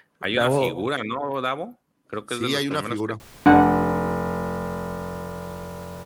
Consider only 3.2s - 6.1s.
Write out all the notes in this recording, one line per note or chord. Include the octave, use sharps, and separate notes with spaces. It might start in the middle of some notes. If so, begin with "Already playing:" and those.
F1 D4 F#5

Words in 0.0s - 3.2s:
hay una Davo- figura no Davo creo que es Sí, hay una figura.